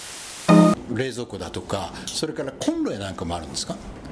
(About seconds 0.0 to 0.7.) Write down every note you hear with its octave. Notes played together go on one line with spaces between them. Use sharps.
F3 G#3 D#4 D#5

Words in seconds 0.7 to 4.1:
冷蔵庫だとかそれからコンロやなんかもあるんですか？